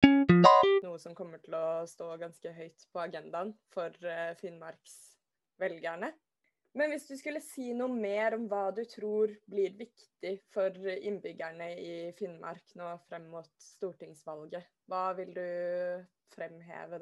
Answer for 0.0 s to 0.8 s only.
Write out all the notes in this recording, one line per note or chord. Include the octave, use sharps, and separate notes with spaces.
C#4
F3
C#5 D#5 F#5 B5 C6
G4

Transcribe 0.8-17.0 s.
noe som kommer til å stå ganske høyt på agendaen for eh, finnmarksvelgerne. Men hvis du skulle si noe mer om hva du tror blir viktig for innbyggerne i Finnmark nå frem mot stortingsvalget, hva vil du fremheve